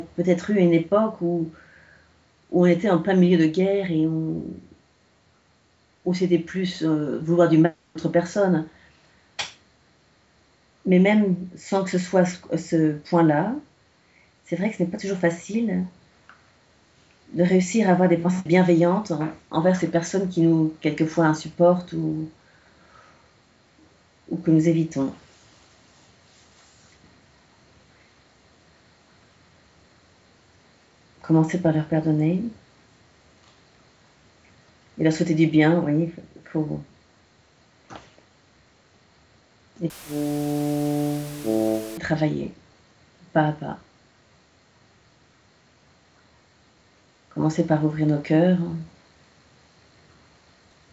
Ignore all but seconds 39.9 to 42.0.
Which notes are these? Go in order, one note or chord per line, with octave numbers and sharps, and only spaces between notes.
D3
A2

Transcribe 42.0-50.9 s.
travailler, pas à pas. Commencer par ouvrir nos cœurs